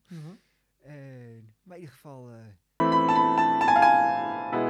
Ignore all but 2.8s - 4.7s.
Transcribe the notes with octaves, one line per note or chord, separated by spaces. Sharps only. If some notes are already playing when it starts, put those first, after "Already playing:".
Already playing: E3 A3 C4 E4 B5
B5
A5
B5
A5
A5
G#5
F5
G#5
B2 G#3 B3 E4